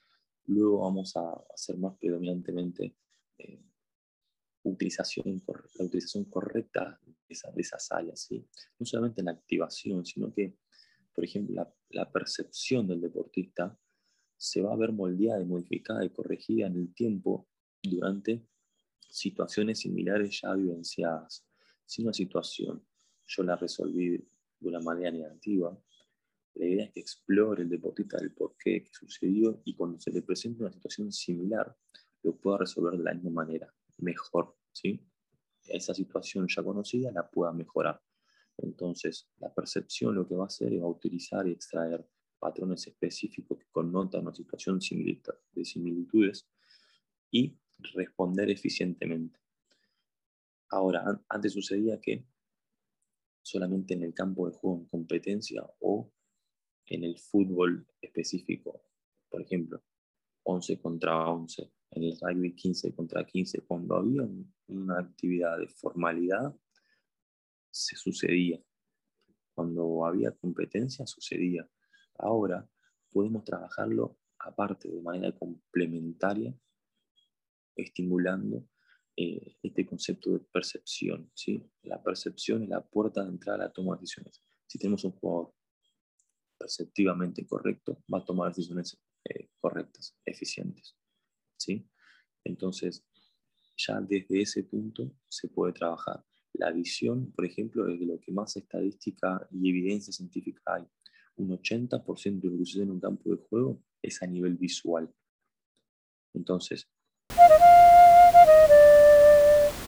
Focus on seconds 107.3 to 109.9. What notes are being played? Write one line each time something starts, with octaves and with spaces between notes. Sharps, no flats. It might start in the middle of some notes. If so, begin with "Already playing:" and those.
F5
D#5
F5
F5
D#5
D5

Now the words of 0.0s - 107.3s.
luego vamos a hacer más predominantemente eh, utilización, la utilización correcta de, esas áreas. ¿sí? No solamente en la activación, sino que, por ejemplo, la percepción del deportista se va a ver moldeada y modificada y corregida en el tiempo durante situaciones similares ya vivenciadas. Si una situación yo la resolví de una manera negativa, la idea es que explore el deportista el por qué, qué sucedió y cuando se le presente una situación similar, lo pueda resolver de la misma manera, mejor. ¿sí? Esa situación ya conocida la pueda mejorar. Entonces, la percepción lo que va a hacer es utilizar y extraer patrones específicos que connotan una situación de similitudes y responder eficientemente. Ahora, antes sucedía que solamente en el campo de juego en competencia o en el fútbol específico, por ejemplo, 11 contra 11, en el rugby 15 contra 15. Cuando había una actividad de formalidad, se sucedía. Cuando había competencia, sucedía. Ahora podemos trabajarlo aparte, de manera complementaria, estimulando eh, este concepto de percepción. ¿sí? La percepción es la puerta de entrada a la toma de decisiones. Si tenemos un jugador perceptivamente correcto, va a tomar decisiones eh, correctas, eficientes. ¿sí? Entonces, ya desde ese punto se puede trabajar. La visión, por ejemplo, es de lo que más estadística y evidencia científica hay. Un 80% de lo que sucede en un campo de juego es a nivel visual. Entonces,